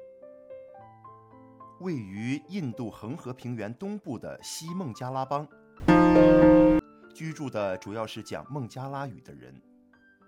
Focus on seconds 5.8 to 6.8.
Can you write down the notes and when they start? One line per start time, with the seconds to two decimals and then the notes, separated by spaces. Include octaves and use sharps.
5.88 F3 D#4
6.15 D#3 C5
6.42 F3 D#4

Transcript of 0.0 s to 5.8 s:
位于印度恒河平原东部的西孟加拉邦，